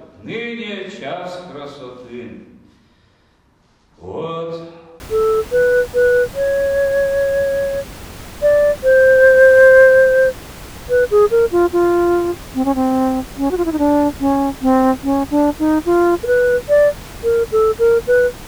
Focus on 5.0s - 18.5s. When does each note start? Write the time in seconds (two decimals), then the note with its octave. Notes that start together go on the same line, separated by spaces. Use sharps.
5.11 A4
5.52 B4
5.94 B4
6.35 C#5
8.42 D5
8.84 C5
10.90 B4
11.11 G#4
11.31 A#4
11.52 F4
11.73 F4
12.55 C4
12.65 C#4
12.75 C4
13.38 C#4
13.51 F#4
13.57 F4
13.65 E4
13.72 D#4
13.79 D4
14.20 C#4
14.62 C4
15.04 C#4
15.31 D4
15.59 D#4
15.86 F4
16.23 A#4
16.27 B4
16.69 D5
17.24 A#4
17.52 A4
17.79 A#4
18.07 B4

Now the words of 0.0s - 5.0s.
ныне час красоты. Вот